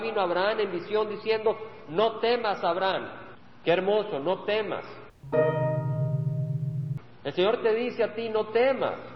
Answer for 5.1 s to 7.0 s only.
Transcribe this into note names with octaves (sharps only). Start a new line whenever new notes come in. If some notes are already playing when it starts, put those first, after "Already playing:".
C#3
C3 D#3 D#4 A#4 D#5
C3
A#2 C#3
C#3
C3 D#3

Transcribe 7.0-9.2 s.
El Señor te dice a ti, no temas.